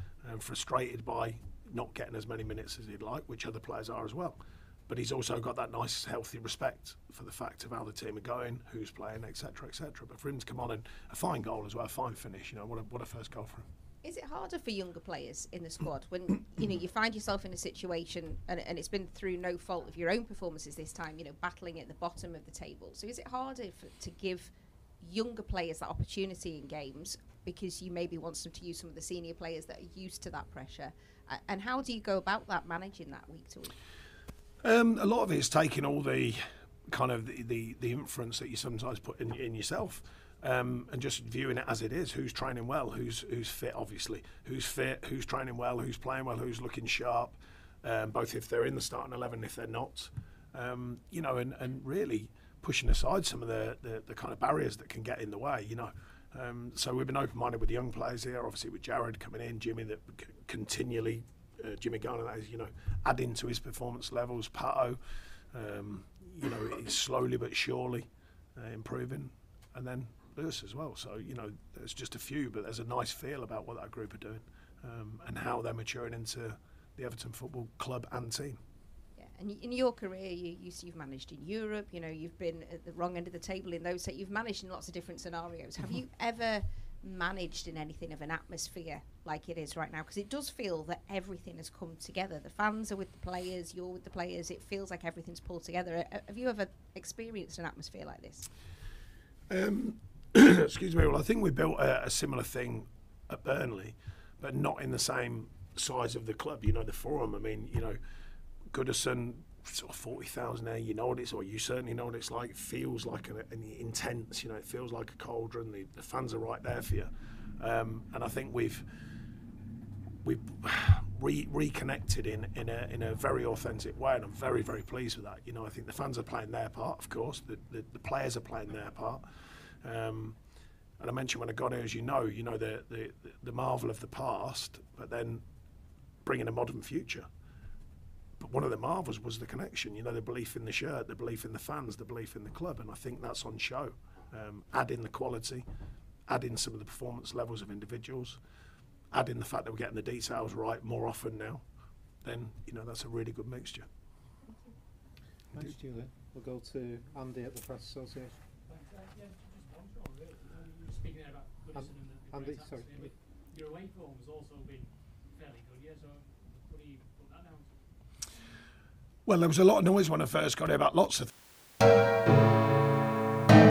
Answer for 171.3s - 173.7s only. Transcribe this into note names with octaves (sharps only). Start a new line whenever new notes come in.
E4 A#4 C#5 G5
A2 C#3
E3 A3 D#4 D#5 G5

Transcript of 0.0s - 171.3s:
Um, frustrated by not getting as many minutes as he'd like, which other players are as well but he's also got that nice, healthy respect for the fact of how the team are going, who's playing, etc., etc. But for him to come on and a fine goal as well, a fine finish, you know, what a, what a first goal for him. Is it harder for younger players in the squad when you know you find yourself in a situation and, and it's been through no fault of your own performances this time, you know, battling at the bottom of the table. So is it harder for, to give younger players that opportunity in games because you maybe want them to use some of the senior players that are used to that pressure? And how do you go about that managing that week to week? Um, a lot of it is taking all the kind of the, the, the inference that you sometimes put in, in yourself um, and just viewing it as it is. Who's training well? Who's who's fit? Obviously, who's fit? Who's training well? Who's playing well? Who's looking sharp? Um, both if they're in the starting eleven, if they're not. Um, you know, and, and really pushing aside some of the, the, the kind of barriers that can get in the way. You know. Um, so we've been open-minded with the young players here. Obviously, with Jarrad coming in, Jimmy that c- continually uh, Jimmy Garner, that is, you know, adding to his performance levels. Pato, um, you know, he's slowly but surely uh, improving, and then Lewis as well. So you know, there's just a few, but there's a nice feel about what that group are doing um, and how they're maturing into the Everton Football Club and team. Yeah, and in your career, you, you you've managed in Europe. You know, you've been at the wrong end of the table in those. You've managed in lots of different scenarios. Have you ever managed in anything of an atmosphere like it is right now? Because it does feel that everything has come together. The fans are with the players. You're with the players. It feels like everything's pulled together. Uh, Have you ever experienced an atmosphere like this? Um, excuse me. Well, I think we built a, a similar thing at Burnley, but not in the same size of the club. You know, the Forum. I mean, you know, Goodison, sort of forty thousand there. You know what it's, or you certainly know what it's like. Feels like an, an intense. You know, it feels like a cauldron. The, the fans are right there for you, um, and I think we've we've re- reconnected in, in a in a very authentic way, and I'm very very pleased with that. You know, I think the fans are playing their part, of course. The the, the players are playing their part. Um, and I mentioned when I got here, as you know, you know the, the the marvel of the past, but then bringing a modern future. But one of the marvels was the connection. You know, the belief in the shirt, the belief in the fans, the belief in the club, and I think that's on show. Um, add in the quality, add in some of the performance levels of individuals, add in the fact that we're getting the details right more often now. Then you know that's a really good mixture. Thanks, Julia. We'll go to Andy at the Press Association. Thanks. Yeah, just one, Sean, really. You know, speaking there about Goodison and the, the great the- sorry, atmosphere, but your away form has also been fairly good, yeah. So what do you put that down to? Well, there was a lot of noise when I first got here about lots of